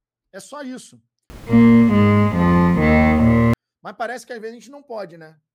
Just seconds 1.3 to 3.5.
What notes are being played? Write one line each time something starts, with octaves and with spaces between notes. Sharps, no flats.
A#2 A#3
G#2 G#3
F2 F3
D#2 D#3
A#2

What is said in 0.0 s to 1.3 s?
É só isso.